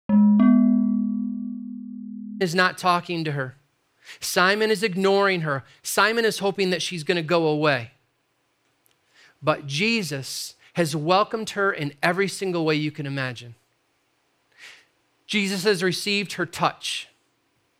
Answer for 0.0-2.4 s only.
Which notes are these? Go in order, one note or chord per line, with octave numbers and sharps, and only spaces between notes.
G#3
B3